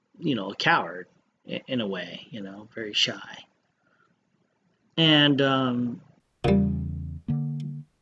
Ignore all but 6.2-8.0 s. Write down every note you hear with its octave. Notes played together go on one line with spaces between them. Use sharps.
E2 A#2 C#3 G3
D3 A#3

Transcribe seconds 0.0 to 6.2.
you know, a coward in a way, you know, very shy. And um,